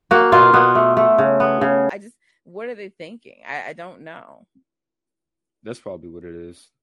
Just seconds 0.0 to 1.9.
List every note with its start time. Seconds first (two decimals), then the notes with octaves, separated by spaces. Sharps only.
0.11 A#3 F#4
0.32 B2 F4
0.53 B2 B3
0.75 A3
0.97 A3
1.18 C#3
1.40 B3
1.61 C#3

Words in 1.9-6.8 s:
I just, what are they thinking? I, I don't know. That's probably what it is.